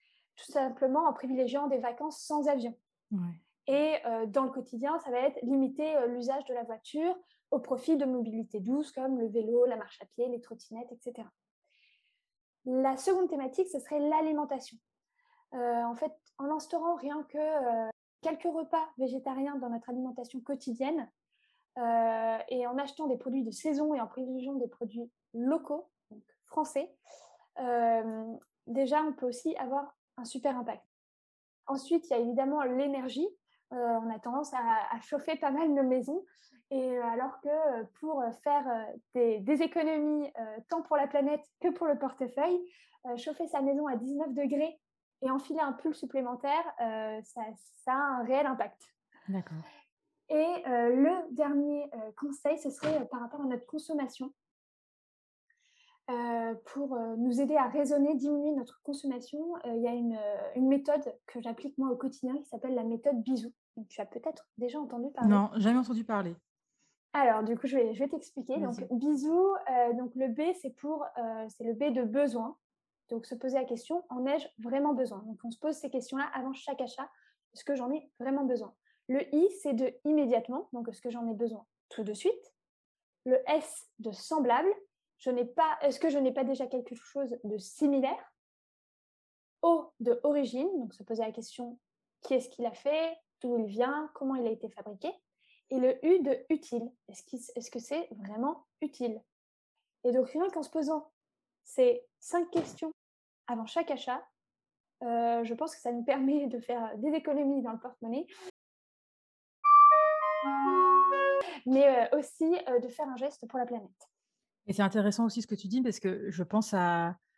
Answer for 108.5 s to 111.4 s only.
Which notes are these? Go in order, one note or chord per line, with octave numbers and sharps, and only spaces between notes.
D6
D#5
C6
C#4
F#4
C#5